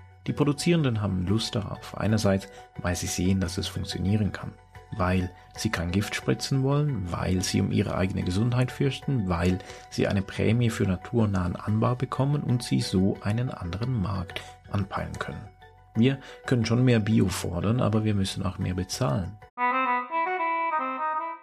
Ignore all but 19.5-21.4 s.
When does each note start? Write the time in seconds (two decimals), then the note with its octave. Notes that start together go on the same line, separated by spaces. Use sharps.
19.58 B3
19.72 C4
19.86 B3
20.12 E4
20.26 F#4
20.39 E4
20.71 D#4
20.80 C4
20.99 D#4
21.14 D#4
21.20 E4